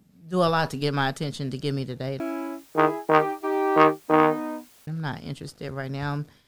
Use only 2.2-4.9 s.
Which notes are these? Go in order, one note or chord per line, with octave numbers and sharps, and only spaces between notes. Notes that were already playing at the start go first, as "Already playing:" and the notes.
Already playing: C#4 E4
D#3 E4 G#4
D#3 D#4 G4
D#4 G4
D#3
D#3 B3 D#4